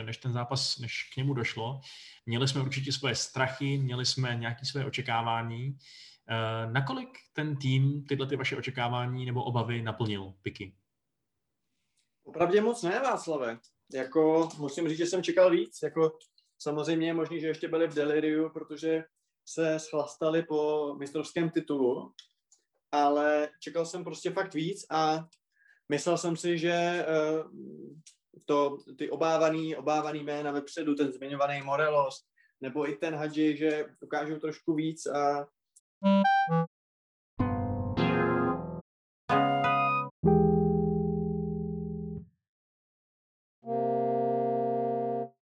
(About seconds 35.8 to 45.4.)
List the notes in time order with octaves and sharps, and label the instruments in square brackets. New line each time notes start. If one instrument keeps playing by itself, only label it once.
[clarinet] G3
G5
E3
[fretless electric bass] F1 G2 B3 [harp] A#1 C6
[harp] E1 F#3 [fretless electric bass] A#2 [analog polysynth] C4 F4 G#4
[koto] C#3 G#3 B3 [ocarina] F5
[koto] B4 [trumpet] D#6
[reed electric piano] D#2 E3 G#3 G4 G#4 G5
[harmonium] C3 A#3